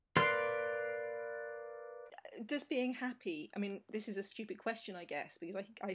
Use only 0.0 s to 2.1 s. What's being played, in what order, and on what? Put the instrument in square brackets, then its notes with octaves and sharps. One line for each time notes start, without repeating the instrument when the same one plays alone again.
[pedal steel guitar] A#4 B4 D5 F5 C6